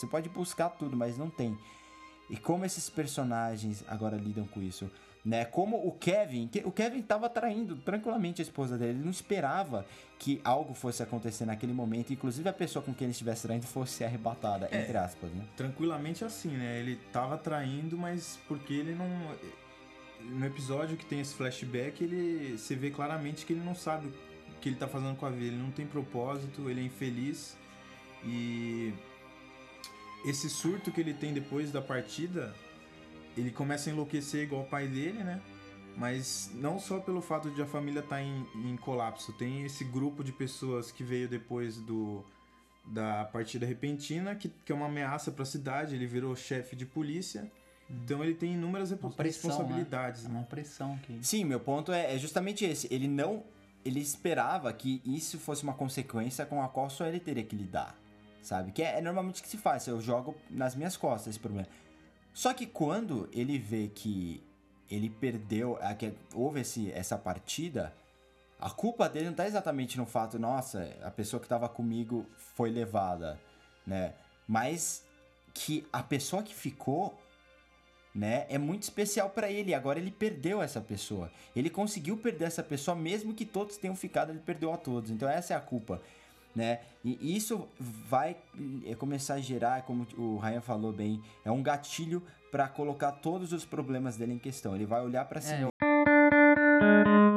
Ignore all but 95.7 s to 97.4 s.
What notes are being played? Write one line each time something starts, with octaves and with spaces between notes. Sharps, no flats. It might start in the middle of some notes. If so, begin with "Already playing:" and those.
D4
D4
D4
D4
G#3
G#3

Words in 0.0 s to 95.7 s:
Você pode buscar tudo, mas não tem. E como esses personagens agora lidam com isso, né? Como o Kevin, que- o Kevin tava traindo tranquilamente a esposa dele, ele não esperava que algo fosse acontecer naquele momento, inclusive a pessoa com quem ele estivesse traindo fosse arrebatada, entre aspas, né? Tranquilamente assim, né? Ele tava traindo, mas porque ele não. No episódio que tem esse flashback, ele. Você vê claramente que ele não sabe o que ele tá fazendo com a vida. Ele não tem propósito, ele é infeliz. E. Esse surto que ele tem depois da partida, ele começa a enlouquecer igual o pai dele, né? Mas não só pelo fato de a família estar em, em colapso, tem esse grupo de pessoas que veio depois do, da partida repentina, que, que é uma ameaça para a cidade. Ele virou chefe de polícia, então ele tem inúmeras Uma pressão, responsabilidades. né? né? Uma pressão que... Sim, meu ponto é, é justamente esse. Ele não. Ele esperava que isso fosse uma consequência com a qual só ele teria que lidar. Sabe? Que é, é normalmente o que se faz. Eu jogo nas minhas costas esse problema. Só que quando ele vê que ele perdeu, que houve esse, essa partida, a culpa dele não tá exatamente no fato, nossa, a pessoa que tava comigo foi levada, né? Mas que a pessoa que ficou né? É muito especial pra ele. Agora ele perdeu essa pessoa. Ele conseguiu perder essa pessoa, mesmo que todos tenham ficado, ele perdeu a todos. Então essa é a culpa, né? E isso vai eh, começar a gerar, como o Ryan falou bem, é um gatilho pra colocar todos os problemas dele em questão. Ele vai olhar pra si É, mesmo.